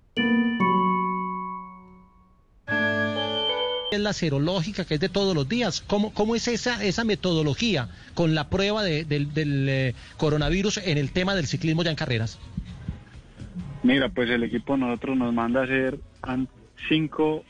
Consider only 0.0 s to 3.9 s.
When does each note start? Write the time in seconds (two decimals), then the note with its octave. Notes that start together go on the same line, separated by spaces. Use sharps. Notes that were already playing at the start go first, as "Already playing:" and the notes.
0.17 A#3 B3 A6 D7 F#7
0.60 F#3 B5 C#6 C#7
2.68 G#2 A3 D4 G#6
3.16 A4 C#5 G#5 G7
3.49 B4 C#7